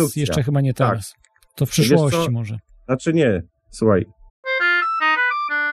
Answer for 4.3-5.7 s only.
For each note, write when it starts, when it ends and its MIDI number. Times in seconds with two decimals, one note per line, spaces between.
4.46 4.59 72
4.60 4.80 65
4.82 4.96 88
5.01 5.15 63
5.17 5.27 71
5.30 5.48 86
5.50 5.69 62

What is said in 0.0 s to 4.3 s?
Produkcja. Jeszcze chyba nie Tak. teraz. To w przyszłości może. Znaczy nie, słuchaj,